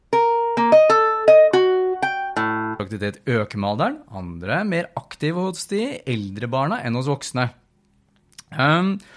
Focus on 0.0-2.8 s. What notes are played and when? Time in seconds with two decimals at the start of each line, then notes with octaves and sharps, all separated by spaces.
0.13 A#4
0.57 A#3
0.72 D#5
0.90 A4
1.28 D#5
1.53 F#4
2.02 G5
2.36 A2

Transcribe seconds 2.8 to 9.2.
aktivitet øker med alderen, andre er mer aktive hos de eldre barna enn hos voksne. Um,